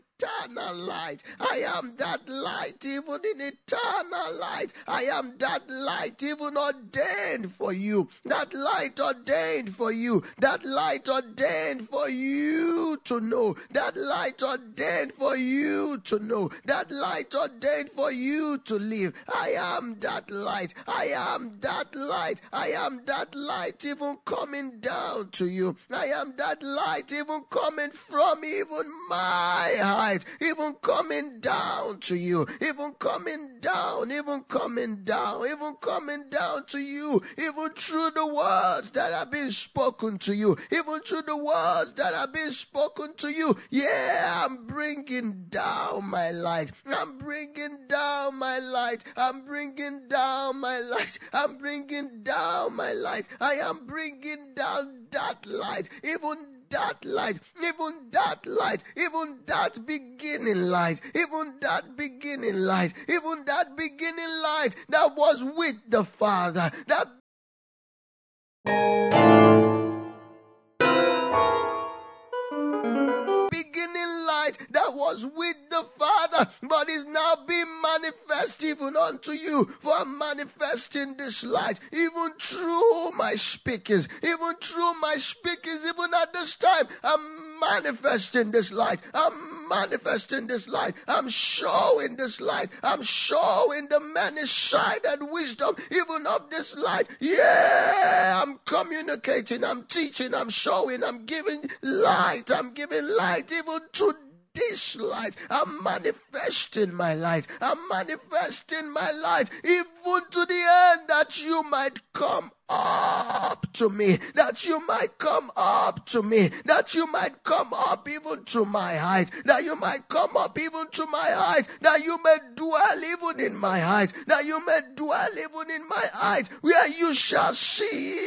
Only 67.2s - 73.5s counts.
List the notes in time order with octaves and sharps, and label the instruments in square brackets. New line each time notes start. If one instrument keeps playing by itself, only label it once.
[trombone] G#3 [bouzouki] A#4 G#5
[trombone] A2 [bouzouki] E3 D4 F4
[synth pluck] C4 F4 [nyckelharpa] E4 A#5 [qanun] B4
[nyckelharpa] G#4 A#4 [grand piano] E5 A5 C#6
[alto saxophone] B4
D4
G#4
A#3
C#4
B4
G4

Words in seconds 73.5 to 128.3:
beginning light that was with the Father, but is now being manifest even unto you. For manifesting this light, even through my speakings, even through my speakings, even at this time, I'm manifesting this light. I'm manifesting this light. I'm showing this light. I'm showing the many sided wisdom even of this light. Yeah, I'm communicating, I'm teaching, I'm showing, I'm giving light. I'm giving light even to this light. I'm manifesting my light. I'm manifesting my light even to the end that you might come up to me, that you might come up to me, that you might come up even to my height, that you might come up even to my height, that you may dwell even in my height, that you may dwell even in my height, where you shall see